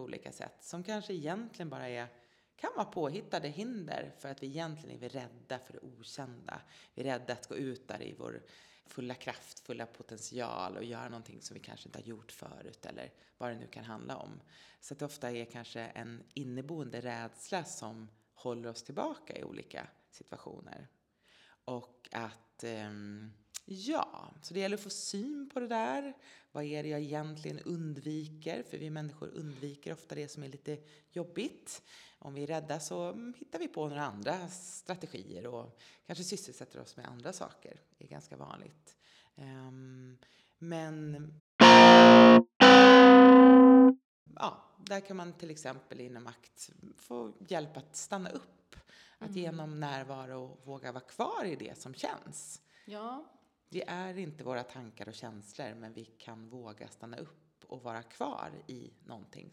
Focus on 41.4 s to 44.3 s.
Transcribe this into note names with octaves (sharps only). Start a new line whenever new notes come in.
A#3 F4 C5 A#5
C4 B4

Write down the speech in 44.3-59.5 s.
ja, där kan man till exempel inom ACT få hjälp att stanna upp. Att mm. genom närvaro våga vara kvar i det som känns. Ja, vi är inte våra tankar och känslor, men vi kan våga stanna upp och vara kvar i någonting